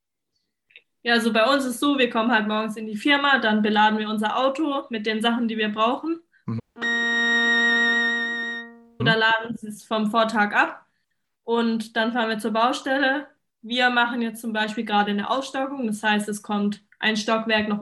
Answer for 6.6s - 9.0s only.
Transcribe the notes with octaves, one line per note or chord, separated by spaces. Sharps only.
A#3 A#6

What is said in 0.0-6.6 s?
Ja, also bei uns ist so, wir kommen halt morgens in die Firma, dann beladen wir unser Auto mit den Sachen, die wir brauchen mhm.